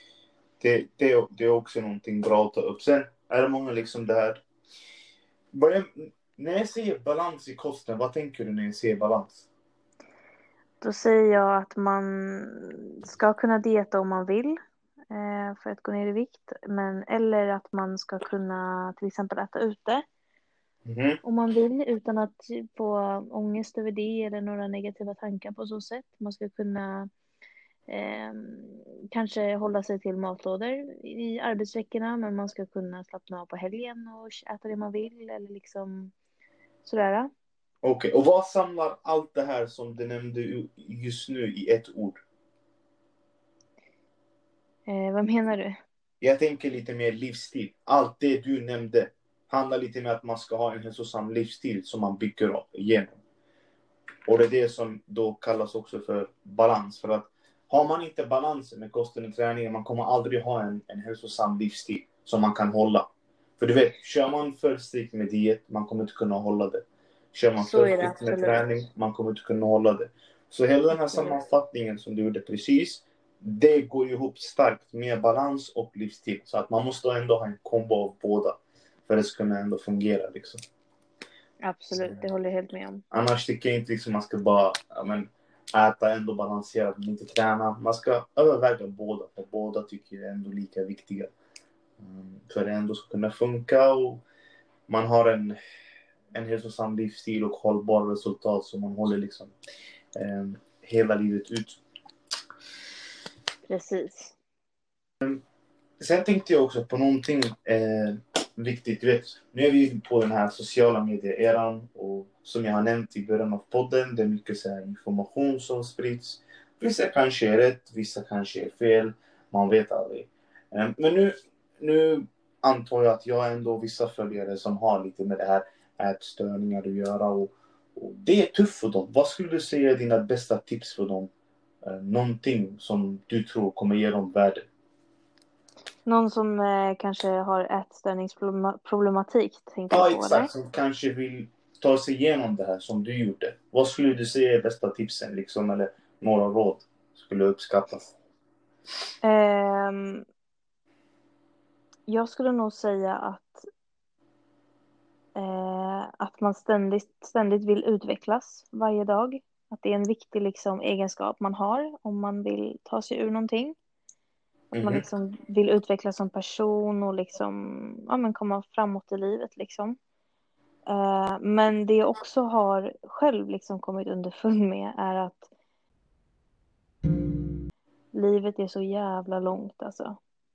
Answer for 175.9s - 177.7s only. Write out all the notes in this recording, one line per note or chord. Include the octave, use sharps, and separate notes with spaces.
C2 D#3 F3 D4